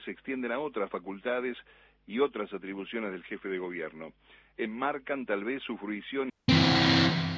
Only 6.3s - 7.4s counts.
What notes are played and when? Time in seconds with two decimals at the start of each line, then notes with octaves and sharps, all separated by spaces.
6.49 E3 C4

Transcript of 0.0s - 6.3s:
se extienden a otras facultades y otras atribuciones del jefe de gobierno. Enmarcan tal vez su fruición